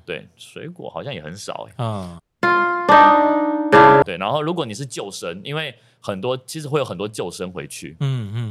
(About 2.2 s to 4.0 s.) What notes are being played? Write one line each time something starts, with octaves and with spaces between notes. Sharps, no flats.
F4
D4 D#4
C#3 D4 E4 F5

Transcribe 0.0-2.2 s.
对，水果好像也很少，嗯、uh，huh.